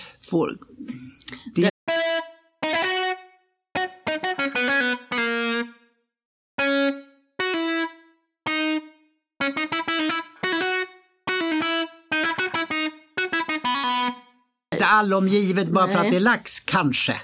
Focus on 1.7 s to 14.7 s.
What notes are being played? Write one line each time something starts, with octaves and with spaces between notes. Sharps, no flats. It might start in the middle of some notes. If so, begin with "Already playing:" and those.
E4
D#4
E4
F#4
F#4
D#4
F#4
C#4
B3
C#4
B3
B3
A#3
C#4
F#4
E4
D#4
C#4
D#4
E4
E4
D#4
E4
F#4
E4
F#4
F#4
E4
D#4
E4
D#4
E4
F#4
E4
D#4
F#4
E4
D#4
B3
C#4
B3